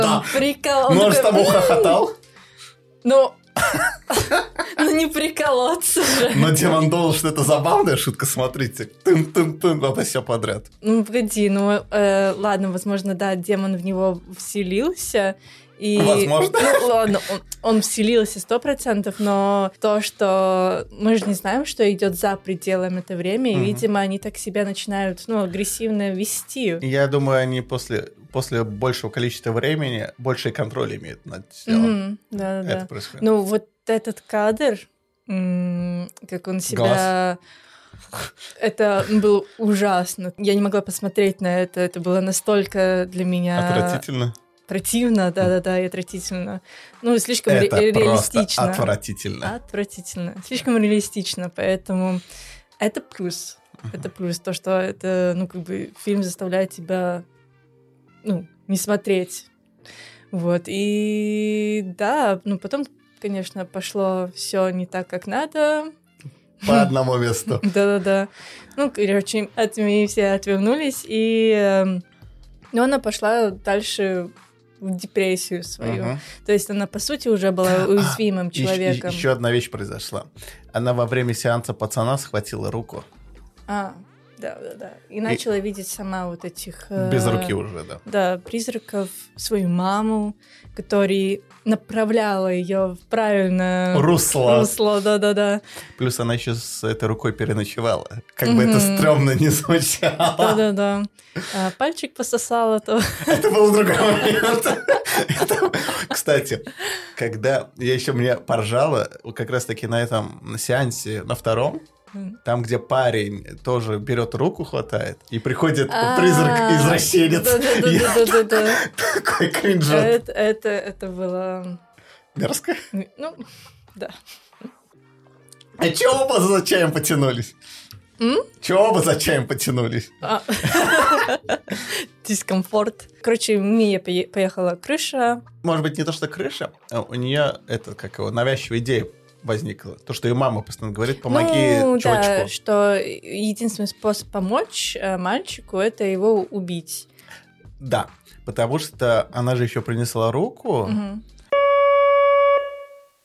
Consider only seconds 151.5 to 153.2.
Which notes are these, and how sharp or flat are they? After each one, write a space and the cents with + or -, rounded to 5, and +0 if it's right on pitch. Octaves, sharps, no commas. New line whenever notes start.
C#5 +30